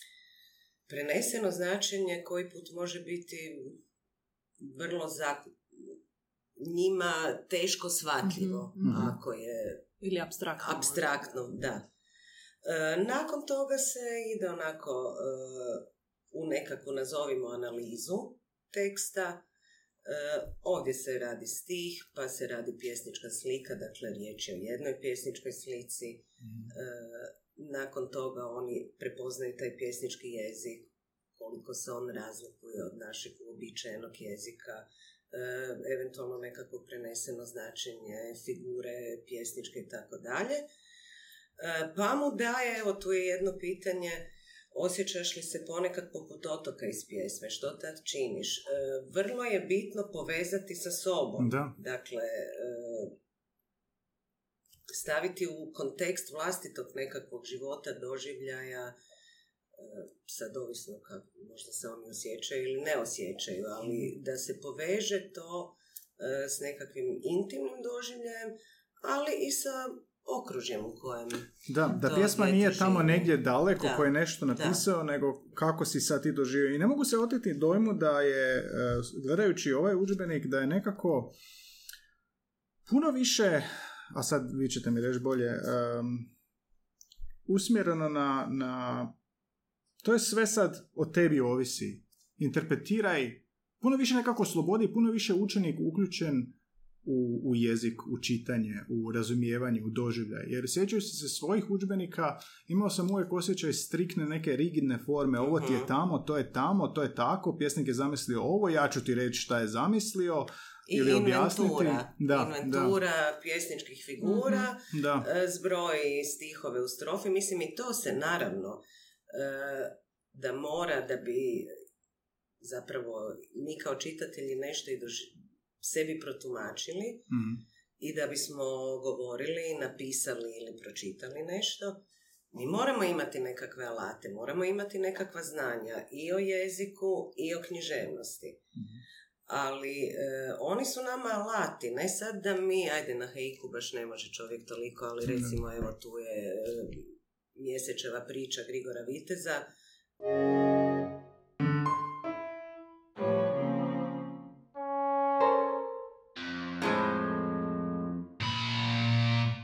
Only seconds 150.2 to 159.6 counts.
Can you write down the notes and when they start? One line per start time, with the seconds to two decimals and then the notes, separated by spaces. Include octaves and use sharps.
150.21 F#2 C#3 F#4 G#4 D#5
151.60 D3
151.86 C6
152.24 E4
153.16 A2 F3 G3 B4 C#5
153.53 C#3 F3 A#3 C4
154.76 C#4
155.40 A4 A#4 C5
156.36 F2
156.82 A2 G#3 C5
158.41 A#2 B5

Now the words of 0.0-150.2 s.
preneseno značenje koji put može biti vrlo za njima teško shvatljivo, Mhm, mhm. ako je Ili abstraktno. abstraktno, da. E, nakon toga se ide onako e, u nekakvu, nazovimo, analizu teksta. ovdje se radi stih, pa se radi pjesnička slika, dakle riječ je o jednoj pjesničkoj slici. E, nakon toga oni prepoznaju taj pjesnički jezik, koliko se on razlikuje od našeg uobičajenog jezika, e, eventualno nekako preneseno značenje, figure pjesničke i tako dalje. E, pa mu daje, evo tu je jedno pitanje, osjećaš li se ponekad poput otoka iz pjesme, što tad činiš? E, vrlo je bitno povezati sa sobom. Da. Dakle, staviti u kontekst vlastitog nekakvog života, doživljaja, sad ovisno kako možda se oni osjećaju ili ne osjećaju, ali da se poveže to s nekakvim intimnim doživljajem, ali i sa okružjem u kojem Da, da pjesma nije tamo negdje daleko da, je nešto napisao, nego kako si sad ti doživio. I ne mogu se oteti dojmu da je, gledajući ovaj udžbenik, da je nekako puno više, a sad vi ćete mi reći bolje, um, usmjereno na, na to je sve sad o tebi ovisi. Interpretiraj, puno više nekako slobodi, puno više učenik uključen u, u jezik, u čitanje, u razumijevanje, u doživljaj. Jer sjećajući se svojih udžbenika, imao sam uvijek osjećaj strikne neke rigidne forme, ovo ti je mhm. tamo, to je tamo, to je tako, pjesnik je zamislio ovo, ja ću ti reći šta je zamislio, i ili inventura, da, inventura da. pjesničkih figura, mm da. E, zbroj stihove u strofi, mislim i to se naravno E, da mora da bi zapravo mi kao čitatelji nešto i sebi protumačili mm. i da bismo govorili, napisali ili pročitali nešto, mi moramo imati nekakve alate, moramo imati nekakva znanja i o jeziku i o književnosti. Mm. Ali e, oni su nama alati, ne sad da mi, ajde na hejku baš ne može čovjek toliko, ali recimo evo tu je mjesečeva priča Grigora Viteza,